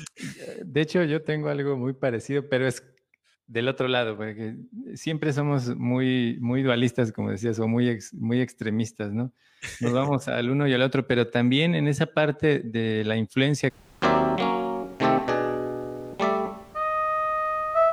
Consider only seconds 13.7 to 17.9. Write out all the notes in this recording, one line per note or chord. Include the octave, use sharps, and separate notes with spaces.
D#2 F#3 C4 A#4 D5 E5
F#3 A#3 C#4
C3 D#3 A3 C4 G4 A4
B2 D4 G#4
G3 A3 D5 E5
D#5
E5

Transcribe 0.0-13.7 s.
de hecho, yo tengo algo muy parecido, pero es del otro lado, porque siempre somos muy, muy dualistas, como decías, o muy, muy extremistas, ¿no? Nos vamos al uno y al otro, pero también en esa parte de la influencia